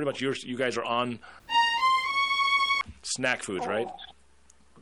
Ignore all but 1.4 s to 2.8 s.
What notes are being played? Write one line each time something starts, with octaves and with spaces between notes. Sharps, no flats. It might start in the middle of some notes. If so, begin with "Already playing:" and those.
A#5
C6
C#6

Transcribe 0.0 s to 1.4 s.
much your, you guys are on